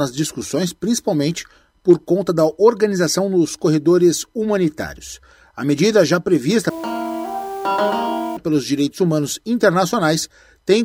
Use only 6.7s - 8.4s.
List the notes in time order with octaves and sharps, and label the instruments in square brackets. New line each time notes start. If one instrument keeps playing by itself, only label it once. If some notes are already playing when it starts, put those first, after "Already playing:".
Already playing: [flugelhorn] E4
[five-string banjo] A#3
[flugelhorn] G4
[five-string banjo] G3
G#3
A#3
[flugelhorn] E4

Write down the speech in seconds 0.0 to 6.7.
nas discussões, principalmente por conta da organização nos corredores humanitários. A medida, já prevista